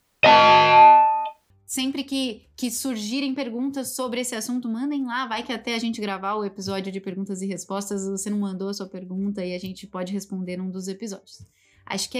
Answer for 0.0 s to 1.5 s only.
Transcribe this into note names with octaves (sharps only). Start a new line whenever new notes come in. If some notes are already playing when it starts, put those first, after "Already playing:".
D#5 A5